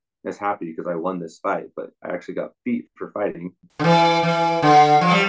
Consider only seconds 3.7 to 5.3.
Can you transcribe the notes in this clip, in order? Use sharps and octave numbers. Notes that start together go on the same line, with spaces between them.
D3
E3
E3
D3
F3
G3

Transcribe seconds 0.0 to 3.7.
is happy because I won this fight, but I actually got beat for fighting.